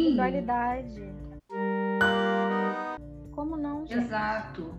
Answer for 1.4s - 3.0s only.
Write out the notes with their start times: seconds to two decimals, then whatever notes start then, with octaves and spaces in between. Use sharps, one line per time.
1.51 G3 A#4
2.01 A#3 F4 G4 F#6
2.49 B3 D#4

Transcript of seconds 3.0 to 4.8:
Como não, gente? Exato.